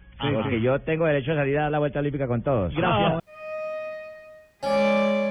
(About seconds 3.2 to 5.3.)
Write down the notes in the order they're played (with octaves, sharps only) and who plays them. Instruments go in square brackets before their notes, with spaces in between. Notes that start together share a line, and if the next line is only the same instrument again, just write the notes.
[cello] D#5
[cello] G#3 D5 [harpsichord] C#4